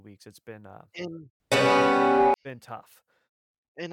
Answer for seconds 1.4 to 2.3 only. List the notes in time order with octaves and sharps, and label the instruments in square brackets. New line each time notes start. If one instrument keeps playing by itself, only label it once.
[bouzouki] G3 B3 C#4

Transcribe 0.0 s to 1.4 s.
weeks. It's been uh And